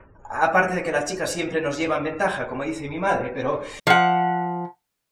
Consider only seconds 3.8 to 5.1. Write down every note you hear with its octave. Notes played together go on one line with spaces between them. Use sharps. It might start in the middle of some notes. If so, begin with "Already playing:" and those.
F3 F#5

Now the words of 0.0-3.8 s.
Aparte de que las chicas siempre nos llevan ventaja, como dice mi madre, pero,